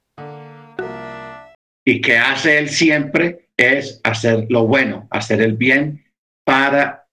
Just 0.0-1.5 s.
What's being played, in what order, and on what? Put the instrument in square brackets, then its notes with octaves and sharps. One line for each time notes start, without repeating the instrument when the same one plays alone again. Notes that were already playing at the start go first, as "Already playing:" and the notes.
[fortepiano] D3 [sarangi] A#3
[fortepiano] C2 F3 A#3 [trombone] D4 [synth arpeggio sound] F#4 [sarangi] E5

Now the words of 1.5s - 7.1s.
y que hace él siempre, es hacer lo bueno, hacer el bien para